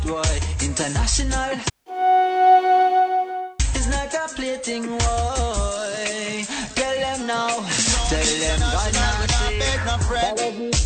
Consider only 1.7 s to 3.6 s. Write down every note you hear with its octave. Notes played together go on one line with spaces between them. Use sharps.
F#4 F#5